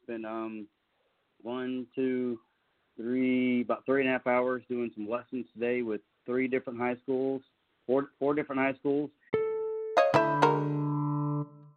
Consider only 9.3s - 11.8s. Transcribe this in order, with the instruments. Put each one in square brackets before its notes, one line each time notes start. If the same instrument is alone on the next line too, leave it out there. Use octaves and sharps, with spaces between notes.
[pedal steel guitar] A4
[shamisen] C#5 D#5 F5
[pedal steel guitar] D3 B5 G6 [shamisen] A3 E4 E5
[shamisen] G#3 F#4 A#4